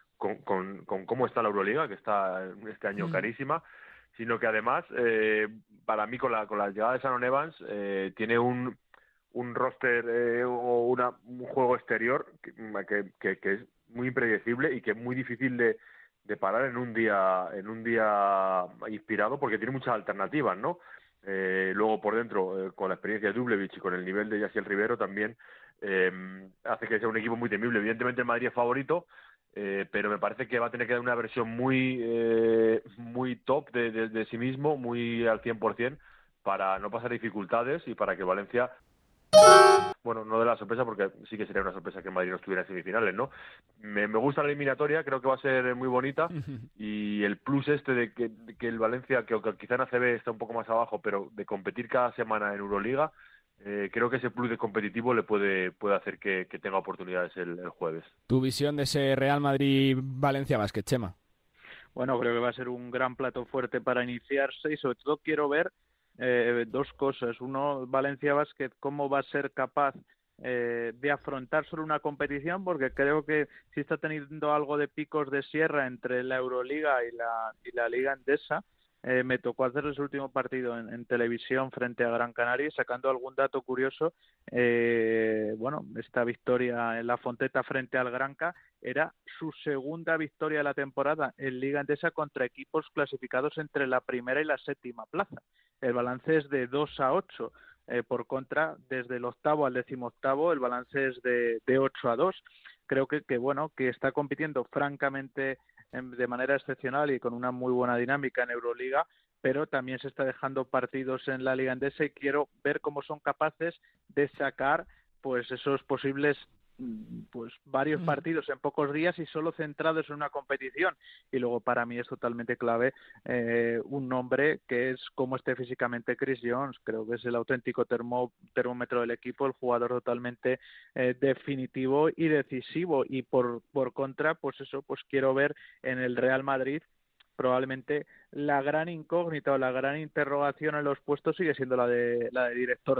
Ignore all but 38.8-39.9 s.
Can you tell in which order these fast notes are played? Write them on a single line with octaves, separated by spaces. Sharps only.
D#5 G#5 A4 F#4 G4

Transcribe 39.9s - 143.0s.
bueno, no de la sorpresa, porque sí que sería una sorpresa que Madrid no estuviera en semifinales, ¿no? Me, gusta la eliminatoria, creo que va a ser muy bonita y el plus este de que, el Valencia, que, quizá en ACB está un poco más abajo, pero de competir cada semana en Euroliga, eh, creo que ese plus de competitivo le puede, puede hacer que, tenga oportunidades el, jueves. ¿Tu visión de ese Real Madrid-Valencia Basket, Chema? Bueno, creo que va a ser un gran plato fuerte para iniciarse y sobre todo quiero ver eh, dos cosas. Uno, Valencia Basket, cómo va a ser capaz eh, de afrontar solo una competición, porque creo que si está teniendo algo de picos de sierra entre la Euroliga y la, y la Liga Endesa. Eh, me tocó hacer ese último partido en, televisión frente a Gran Canaria sacando algún dato curioso. Eh, bueno, esta victoria en la Fonteta frente al Granca era su segunda victoria de la temporada en Liga Endesa contra equipos clasificados entre la primera y la séptima plaza el balance es de 2 a 8. Eh, por contra, desde el octavo al decimoctavo, el balance es de, de 8 a 2. Creo que, bueno, que está compitiendo francamente de manera excepcional y con una muy buena dinámica en Euroliga, pero también se está dejando partidos en la Liga Endesa y quiero ver cómo son capaces de sacar pues esos posibles pues varios mm. partidos en pocos días y solo centrados en una competición. Y luego para mí es totalmente clave eh, un nombre que es como esté físicamente Chris Jones. Creo que es el auténtico termómetro del equipo el jugador totalmente eh, definitivo y decisivo. Y por por contra pues eso pues quiero ver en el Real Madrid probablemente la gran incógnita o la gran interrogación en los puestos sigue siendo la de la de director